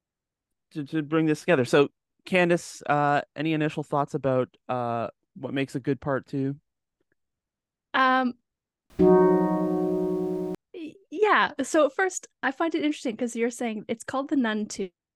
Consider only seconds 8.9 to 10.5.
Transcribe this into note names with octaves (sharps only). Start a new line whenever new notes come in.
F3 F#3 D#4 F#4